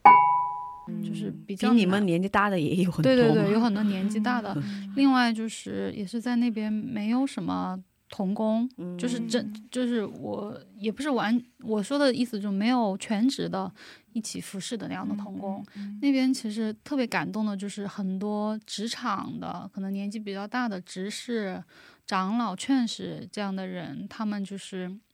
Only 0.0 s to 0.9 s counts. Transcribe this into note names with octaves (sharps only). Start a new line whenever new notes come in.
G#5 B5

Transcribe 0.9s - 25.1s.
就是比较比你们年纪大的也有很多对对对，有很多年纪大的。另外就是也是在那边没有什么童工，就是真就是我也不是完我说的意思，就没有全职的一起服侍的那样的童工。那边其实特别感动的就是很多职场的，可能年纪比较大的执事、长老、劝使这样的人，他们就是。